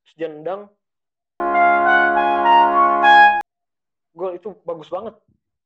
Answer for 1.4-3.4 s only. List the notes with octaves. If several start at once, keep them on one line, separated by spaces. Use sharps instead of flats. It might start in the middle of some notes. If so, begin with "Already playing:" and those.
Already playing: G#3 C#4 F4
F5
F#5
G#5
A#5
C#6
G#5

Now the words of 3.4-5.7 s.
gol itu bagus banget